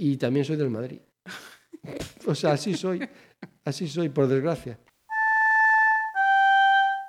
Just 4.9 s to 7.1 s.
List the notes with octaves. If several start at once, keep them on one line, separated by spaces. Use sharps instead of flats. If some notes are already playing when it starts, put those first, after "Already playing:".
A5
G5